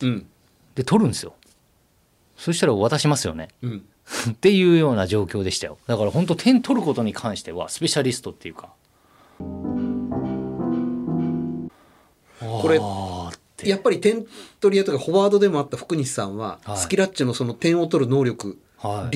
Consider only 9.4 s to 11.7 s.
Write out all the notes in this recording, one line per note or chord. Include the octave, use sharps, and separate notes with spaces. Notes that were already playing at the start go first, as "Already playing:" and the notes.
Already playing: F2 D3 G3
F2 D3 G3 B3 D4
C2 C3 G3
F3 B3 E4
G2 E3 B3 F4